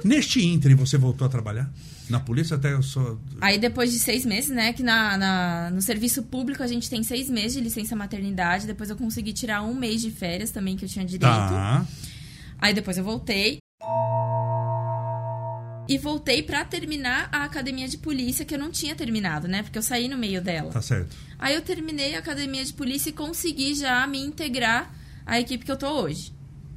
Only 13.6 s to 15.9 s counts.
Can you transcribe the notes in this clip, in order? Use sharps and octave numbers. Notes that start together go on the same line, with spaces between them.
A#2 E5 A5 A#5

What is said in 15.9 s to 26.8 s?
E voltei pra terminar a academia de polícia, que eu não tinha terminado, né? Porque eu saí no meio dela. Tá certo. Aí eu terminei a academia de polícia e consegui já me integrar à equipe que eu tô hoje.